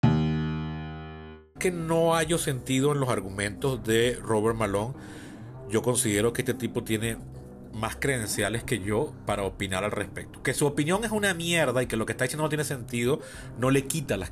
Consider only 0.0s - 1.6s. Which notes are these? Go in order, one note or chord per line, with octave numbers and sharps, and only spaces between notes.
D#2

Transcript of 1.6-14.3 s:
que no haya sentido en los argumentos de Robert Malone, yo considero que este tipo tiene más credenciales que yo para opinar al respecto. Que su opinión es una mierda y que lo que está diciendo no tiene sentido, no le quita las